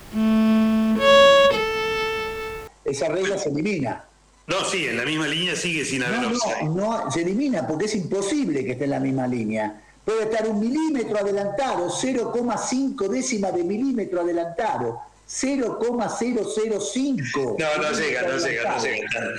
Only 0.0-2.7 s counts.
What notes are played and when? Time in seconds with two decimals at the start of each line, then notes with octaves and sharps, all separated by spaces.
0.14 A3
0.99 C#5
1.55 A4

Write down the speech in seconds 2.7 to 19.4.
Esa regla se elimina. No, sí, en la misma línea sigue sin haber offside. No, no, se elimina porque es imposible que esté en la misma línea puede estar un milímetro adelantado, 0,5 décimas de milímetro adelantado. 0,005. No, no llega, no llega, no llega.